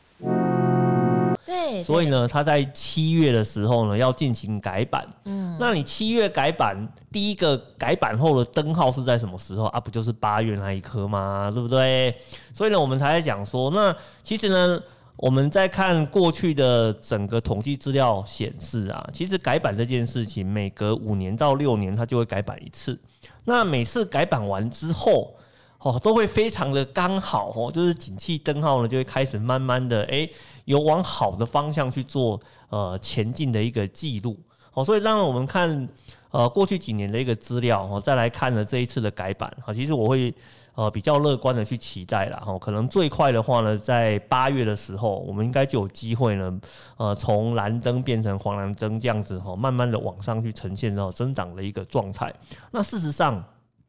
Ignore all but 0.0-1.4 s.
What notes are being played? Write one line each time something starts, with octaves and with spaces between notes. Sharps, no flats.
C3 F3 A3 D#4 F#4
A#2
C3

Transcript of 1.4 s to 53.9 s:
对，所以呢，他在七月的时候呢要进行改版。嗯，那你七月改版，第一个改版后的灯号是在什么时候啊？不就是八月那一颗吗？对不对？所以呢，我们才在讲说，那其实呢。我们在看过去的整个统计资料显示啊，其实改版这件事情，每隔五年到六年它就会改版一次。那每次改版完之后，哦，都会非常的刚好哦，就是景气灯号呢就会开始慢慢的诶，有往好的方向去做呃前进的一个记录。好，所以让我们看呃过去几年的一个资料哦，再来看了这一次的改版。好，其实我会。呃，比较乐观的去期待了哈，可能最快的话呢，在八月的时候，我们应该就有机会呢，呃，从蓝灯变成黄蓝灯这样子哈，慢慢的往上去呈现到增长的一个状态。那事实上，